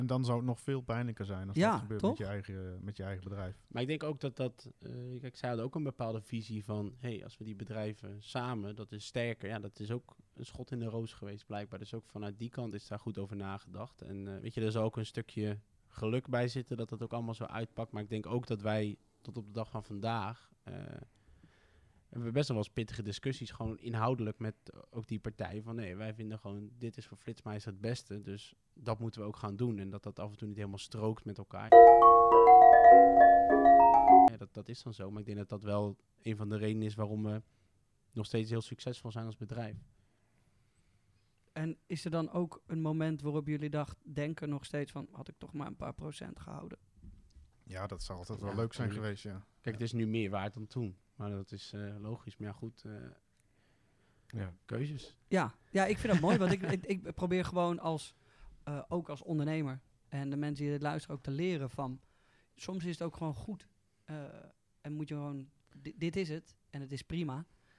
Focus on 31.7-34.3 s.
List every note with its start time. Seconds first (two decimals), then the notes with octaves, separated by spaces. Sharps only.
31.72 F4 A#4 C#5 F5
31.87 G#5
32.02 C#6
32.31 F4 A#4 C#5 B5
32.47 F#5
32.62 F5
32.73 D#5
32.84 F5
32.91 C#4 F#4 B4
33.17 F5
33.21 D#5
33.50 C#4 F4 G#4 D#5
33.65 F5
33.80 A#5
33.94 G#5
34.08 C#4 F#4 F#5